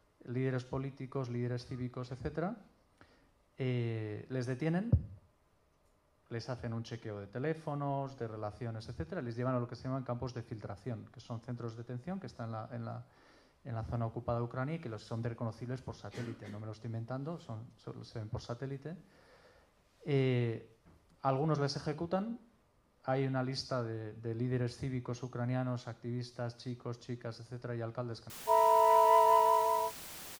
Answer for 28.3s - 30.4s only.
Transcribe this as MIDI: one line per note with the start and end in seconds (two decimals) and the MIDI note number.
28.47 29.86 69
28.47 29.86 76
28.47 29.86 82
28.47 29.86 83